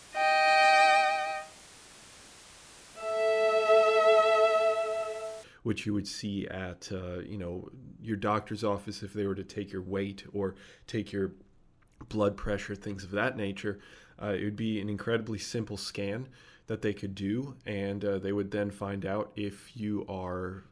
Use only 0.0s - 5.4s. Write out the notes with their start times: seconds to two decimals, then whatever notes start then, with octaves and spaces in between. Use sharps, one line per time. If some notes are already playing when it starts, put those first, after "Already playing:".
0.16 D#5 G5
2.99 A4 E5